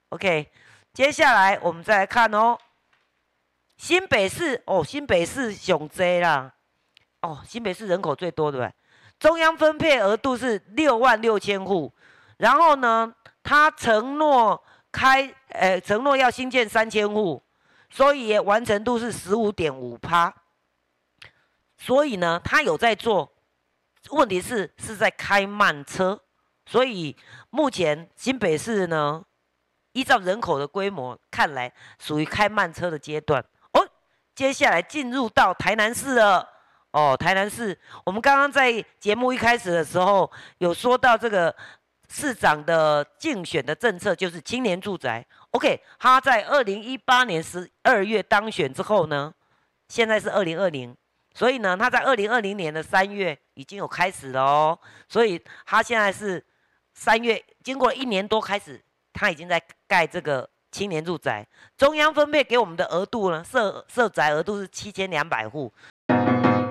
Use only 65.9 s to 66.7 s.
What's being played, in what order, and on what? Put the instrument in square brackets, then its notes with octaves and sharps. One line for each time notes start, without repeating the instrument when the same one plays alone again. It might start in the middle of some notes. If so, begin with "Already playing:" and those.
[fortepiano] G#2 B2
G#2 B2
G#2 B2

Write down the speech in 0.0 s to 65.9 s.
OK，接下来我们再来看哦，新北市哦，新北市雄贼啦。哦，新北市人口最多的？中央分配额度是六万六千户，然后呢，他承诺开，呃，承诺要新建三千户，所以完成度是十五点五趴。所以呢，他有在做，问题是是在开慢车，所以目前新北市呢，依照人口的规模看来，属于开慢车的阶段。哦，接下来进入到台南市了。哦，台南市，我们刚刚在节目一开始的时候有说到这个市长的竞选的政策，就是青年住宅。OK，他在二零一八年十二月当选之后呢，现在是二零二零。所以呢，他在二零二零年的三月已经有开始了哦。所以他现在是三月，经过一年多开始，他已经在盖这个青年住宅。中央分配给我们的额度呢，设设宅额度是七千两百户。